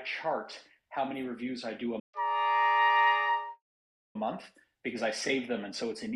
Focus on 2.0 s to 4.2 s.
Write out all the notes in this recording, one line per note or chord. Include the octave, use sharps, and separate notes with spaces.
G#4 D5 A#5